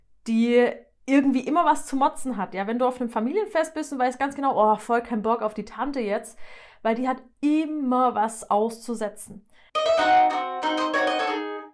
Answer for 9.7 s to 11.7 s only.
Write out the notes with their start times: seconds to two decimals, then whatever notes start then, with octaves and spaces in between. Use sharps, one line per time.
9.75 D#5
9.86 E5
9.97 C4 D#4 F#4 D#5 F#5
10.30 C4 D#4 F#4
10.62 C4 D#4 F#4
10.77 C5 D#5
10.94 C4 D#4 F#4 C#5
11.07 D#5
11.19 A4 C#5
11.27 D#4 G#4